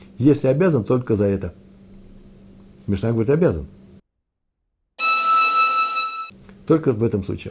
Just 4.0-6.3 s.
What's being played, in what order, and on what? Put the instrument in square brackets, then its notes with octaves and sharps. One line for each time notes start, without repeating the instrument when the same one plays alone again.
[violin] E6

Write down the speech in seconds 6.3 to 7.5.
Только в этом случае.